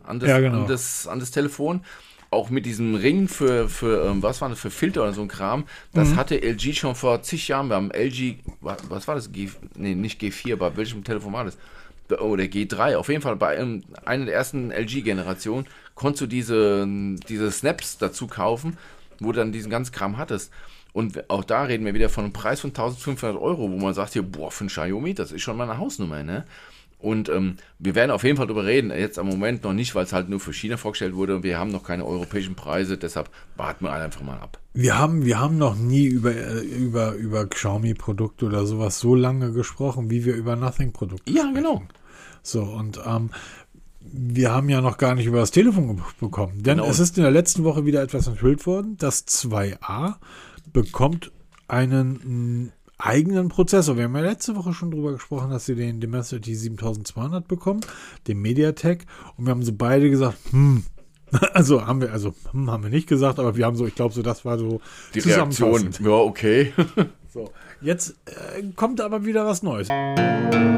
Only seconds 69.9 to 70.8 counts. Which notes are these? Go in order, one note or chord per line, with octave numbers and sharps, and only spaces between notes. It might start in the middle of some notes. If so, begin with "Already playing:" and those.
Already playing: C#3
A#2 F3
A3
A#3
A2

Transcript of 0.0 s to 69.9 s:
An das, Ja, genau. an das, an das Telefon. Auch mit diesem Ring für, für ähm, was war das, für Filter oder so ein Kram. Das Mhm. hatte LG schon vor zig Jahren beim LG, wa- was war das? G, nee, nicht G4, bei welchem Telefon war das? Oder G3, auf jeden Fall bei einem, einer der ersten LG-Generationen konntest du diese, diese Snaps dazu kaufen, wo du dann diesen ganzen Kram hattest. Und auch da reden wir wieder von einem Preis von 1500 Euro, wo man sagt hier, boah, für ein Xiaomi, das ist schon mal eine Hausnummer, ne? Und ähm, wir werden auf jeden Fall drüber reden. Jetzt am Moment noch nicht, weil es halt nur für China vorgestellt wurde. Wir haben noch keine europäischen Preise, deshalb warten wir einfach mal ab. Wir haben, wir haben noch nie über, äh, über, über Xiaomi-Produkte oder sowas so lange gesprochen, wie wir über Nothing-Produkte Ja, genau. So, und ähm, wir haben ja noch gar nicht über das Telefon bekommen. Denn Genau. es ist in der letzten Woche wieder etwas enthüllt worden. Das 2a bekommt einen eigenen Prozessor. Wir haben ja letzte Woche schon drüber gesprochen, dass sie den Dimensity 7200 bekommen, den MediaTek. Und wir haben so beide gesagt, hm, also haben wir, also hm, haben wir nicht gesagt, aber wir haben so, ich glaube so, das war so Die Reaktion, ja, okay. So, jetzt äh, kommt aber wieder was Neues.